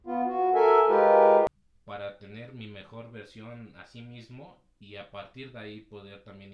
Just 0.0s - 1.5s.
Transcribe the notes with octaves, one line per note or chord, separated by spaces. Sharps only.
B3 F4
F#4
A4 A#4 E5 G#5
G#3 F4 G4 A#4 B4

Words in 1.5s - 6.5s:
para tener mi mejor versión a sí mismo y a partir de ahí poder también